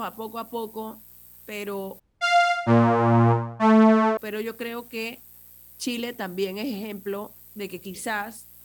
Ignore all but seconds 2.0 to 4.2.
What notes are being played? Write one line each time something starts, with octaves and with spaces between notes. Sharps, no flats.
F5
A#2
A3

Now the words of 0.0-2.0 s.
a poco a poco, pero,